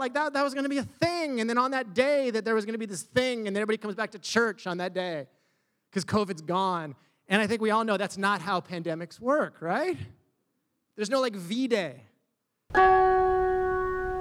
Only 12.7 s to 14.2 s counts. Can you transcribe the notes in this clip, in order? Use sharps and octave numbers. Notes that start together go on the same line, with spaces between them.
F#4 G#5